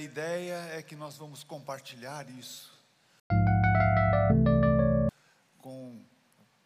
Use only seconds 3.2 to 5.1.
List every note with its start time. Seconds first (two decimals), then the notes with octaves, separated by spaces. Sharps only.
3.30 A#1 G#2 F3 F5
3.47 F#5
3.64 F#5
3.75 E5
3.80 F5
3.97 E5
4.13 D5
4.30 C2 C3 E3 A3
4.46 D5
4.63 D5
4.79 C#5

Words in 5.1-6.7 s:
com